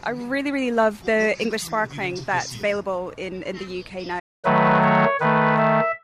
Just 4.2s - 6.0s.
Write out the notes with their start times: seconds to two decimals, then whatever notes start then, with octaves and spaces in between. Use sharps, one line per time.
4.45 D#3 F#3 A3 B4
4.83 C#5
5.20 D#3 A3 B4
5.58 E5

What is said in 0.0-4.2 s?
I really, really love the English sparkling that's available in, in the UK now.